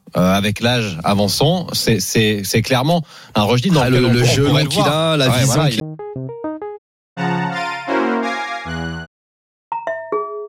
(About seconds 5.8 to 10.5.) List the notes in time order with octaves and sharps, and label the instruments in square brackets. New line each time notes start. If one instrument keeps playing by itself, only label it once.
[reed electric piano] D#3
G#4
C3
A#4
D#4
G#4
[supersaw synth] C#3 F3 F#5 A5 A#5
F5 A#5 C6 A6 D7 D#7
A#3 C#4 E4 F#4 A#4 C5
F5 G#5 D6 G#6 A#6 C7
E2 F#6
[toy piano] A#5
E5
G#4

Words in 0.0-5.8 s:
euh, avec l'âge avançant, c'est c'est c'est clairement un registre dans Ah, le, on- on le qu'il a, la Ouais, vision voilà, qu'il